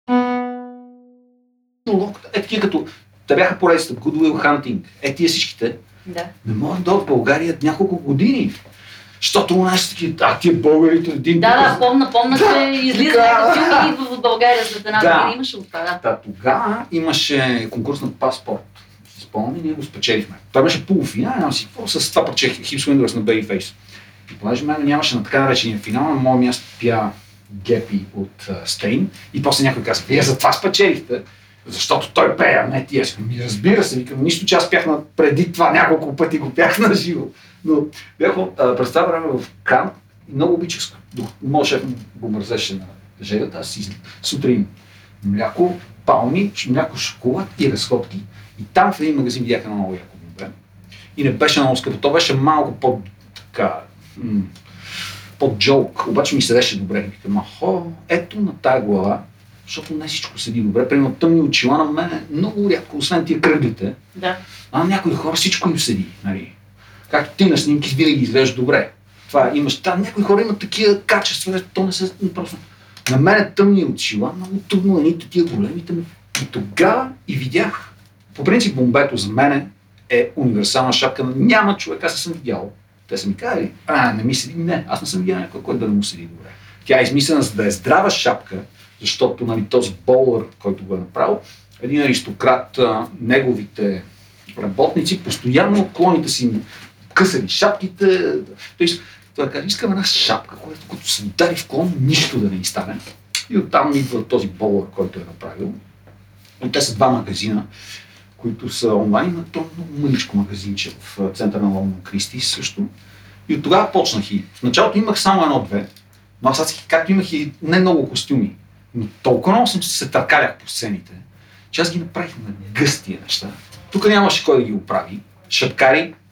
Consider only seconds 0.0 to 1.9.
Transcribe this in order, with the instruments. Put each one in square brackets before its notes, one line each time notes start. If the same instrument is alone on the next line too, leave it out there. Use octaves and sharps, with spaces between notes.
[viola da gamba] B3